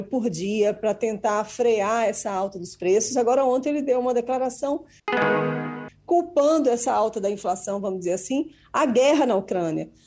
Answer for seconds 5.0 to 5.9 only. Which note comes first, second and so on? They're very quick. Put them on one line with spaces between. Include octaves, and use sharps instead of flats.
G#4 B3 G#3 D#3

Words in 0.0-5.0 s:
por dia para tentar frear essa alta dos preços. Agora, ontem ele deu uma declaração